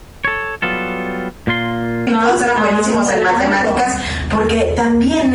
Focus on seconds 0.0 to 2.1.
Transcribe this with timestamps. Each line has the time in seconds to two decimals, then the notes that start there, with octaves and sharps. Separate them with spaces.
0.25 A4 C#5
0.62 F#3 G3 B3 F4 A4
1.47 A#2 A#3 F4 C6